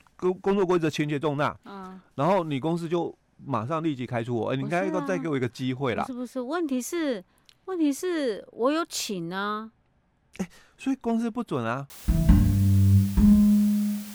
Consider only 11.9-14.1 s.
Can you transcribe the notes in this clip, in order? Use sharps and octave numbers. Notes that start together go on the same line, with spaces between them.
E3
G2
G#3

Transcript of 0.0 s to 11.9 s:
工工作规则情节重大，嗯，然后你公司就马上立即开除我，哎、欸，你应该要再给我一个机会啦。是不是？问题是，问题是我有请啊。哎，所以公司不准啊！